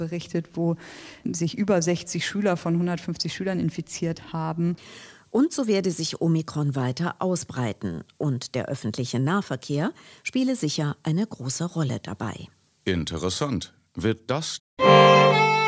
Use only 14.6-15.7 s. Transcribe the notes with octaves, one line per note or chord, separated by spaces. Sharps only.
D3 G3 A#3 C5
A4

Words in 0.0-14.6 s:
berichtet, wo sich über 60 Schüler von 150 Schülern infiziert haben. Und so werde sich Omikron weiter ausbreiten und der öffentliche Nahverkehr spiele sicher eine große Rolle dabei. Interessant. Wird das